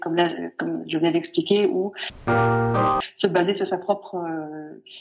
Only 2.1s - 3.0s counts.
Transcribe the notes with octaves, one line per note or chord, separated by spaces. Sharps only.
A#2 A#3 G4 A#4
G3 D#4 G4 C5